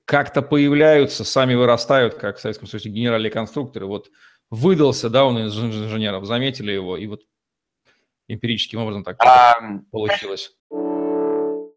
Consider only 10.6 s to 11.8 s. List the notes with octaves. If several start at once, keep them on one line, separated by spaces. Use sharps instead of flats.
F#3 D4 E4 A4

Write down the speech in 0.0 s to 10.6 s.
Как-то появляются, сами вырастают, как в Советском Союзе генеральные конструкторы. Вот выдался, да, он из инженеров, заметили его, и вот эмпирическим образом так а, получилось.